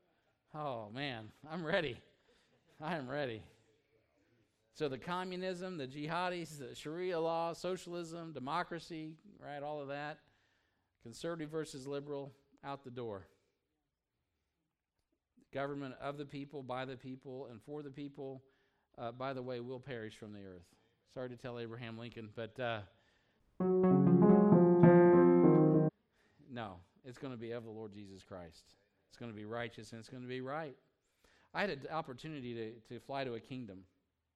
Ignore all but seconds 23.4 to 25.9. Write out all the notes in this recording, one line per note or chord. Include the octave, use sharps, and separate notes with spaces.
F#3 F#4
F#3
C#3
F3
G#3
F#3
F3
F3
C4
D#3 F#3
D#3